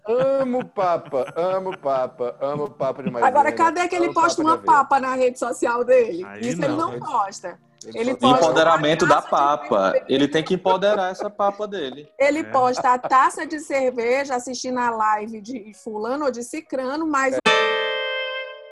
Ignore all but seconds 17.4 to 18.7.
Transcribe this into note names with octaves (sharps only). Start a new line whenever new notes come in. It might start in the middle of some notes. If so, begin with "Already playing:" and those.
A4 C5 D5 D#5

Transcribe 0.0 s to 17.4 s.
Amo papa, amo papa, amo papa demais. Agora, cadê que ele posta uma papa na rede social dele? Aí Isso não. ele não posta. Ele Empoderamento da papa. Ele tem que empoderar essa papa dele. Ele é. posta a taça de cerveja assistindo a live de fulano ou de cicrano, mas é.